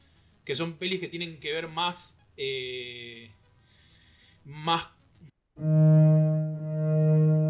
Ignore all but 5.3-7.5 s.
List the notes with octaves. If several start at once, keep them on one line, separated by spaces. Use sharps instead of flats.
D#3
D#3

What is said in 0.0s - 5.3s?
Que son pelis que tienen que ver más. eh, más